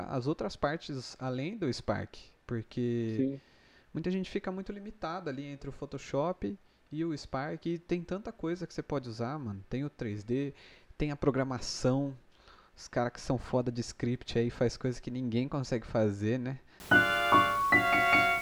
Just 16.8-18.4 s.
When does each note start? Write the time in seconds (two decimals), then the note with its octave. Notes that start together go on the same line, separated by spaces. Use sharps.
16.91 F4 G#4 D5 F5 F#6
17.32 C#6
17.72 F#4 C#5 F5 B6
17.93 C#7
18.13 C#7